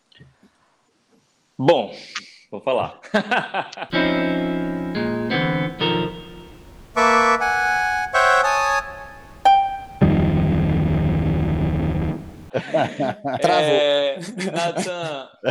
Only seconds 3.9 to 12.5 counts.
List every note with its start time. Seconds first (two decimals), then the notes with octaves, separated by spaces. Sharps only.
3.93 F3 C4 C#4 D#4 E4
4.95 A#2 G#3
5.30 D3 E3 F#3 G#3 B3 C4
5.80 B1 D#3 F3 A4 A#4
6.96 A#3 B4 E5 A5 C#6 D6
7.41 F#5 G#5
8.14 C5 C#5 E5 F#5 G5 C#6
8.44 C#5 G#5 A5 D#6
9.45 G5
10.02 D1 F2 D#3 G3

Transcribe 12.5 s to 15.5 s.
Travou. É, Nathan,